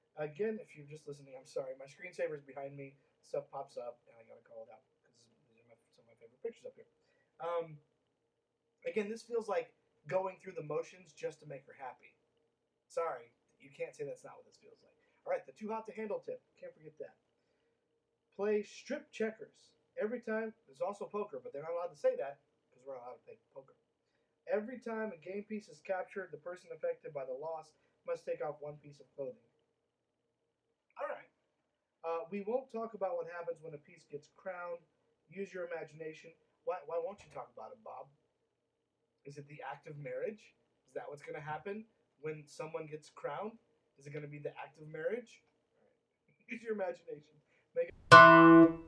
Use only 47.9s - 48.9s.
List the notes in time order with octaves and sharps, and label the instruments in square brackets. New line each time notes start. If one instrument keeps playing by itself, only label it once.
[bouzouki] E3 [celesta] C6 D6 F#6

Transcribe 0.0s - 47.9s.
Again, if you're just listening, I'm sorry. My screensaver is behind me. Stuff pops up, and I gotta call it out because these are my, some of my favorite pictures up here. Um, again, this feels like going through the motions just to make her happy. Sorry, you can't say that's not what this feels like. All right, the too hot to handle tip. Can't forget that. Play strip checkers. Every time, there's also poker, but they're not allowed to say that because we're not allowed to play poker. Every time a game piece is captured, the person affected by the loss must take off one piece of clothing. All right. Uh, we won't talk about what happens when a piece gets crowned. Use your imagination. Why, why won't you talk about it, Bob? Is it the act of marriage? Is that what's going to happen when someone gets crowned? Is it going to be the act of marriage? Use your imagination make